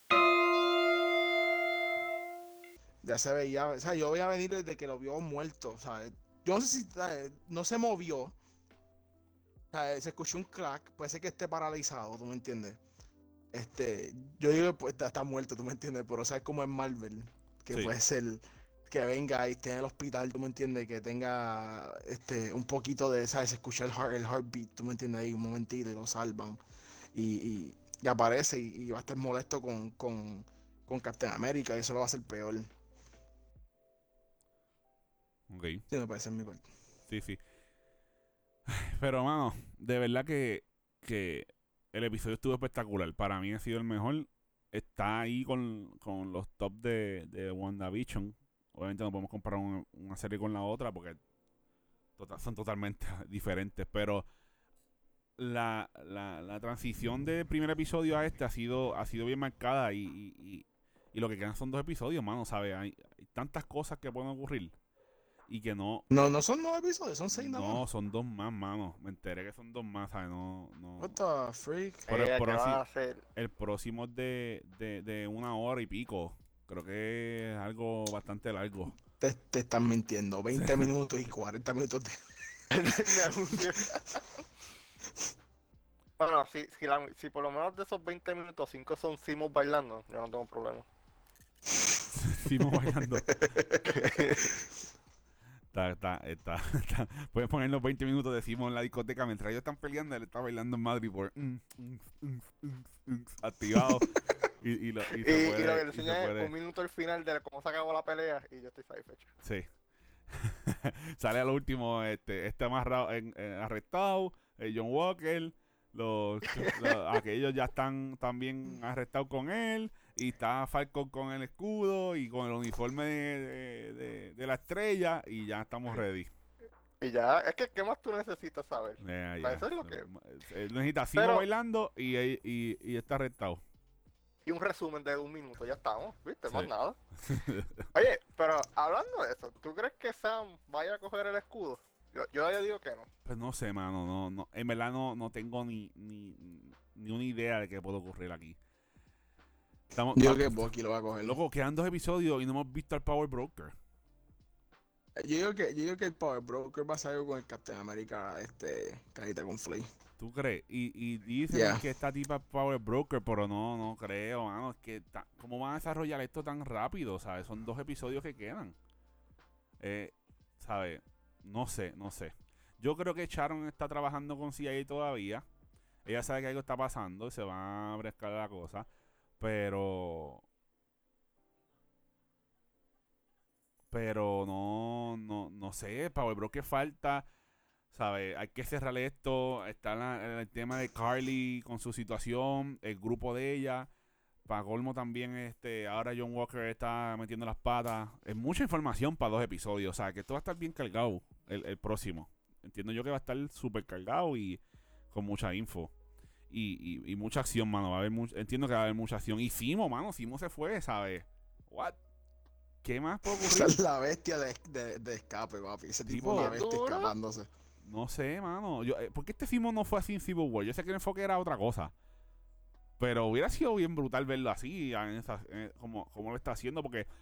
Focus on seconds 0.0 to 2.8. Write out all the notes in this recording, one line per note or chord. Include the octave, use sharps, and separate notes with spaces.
F4 D5 E5 F5 D#6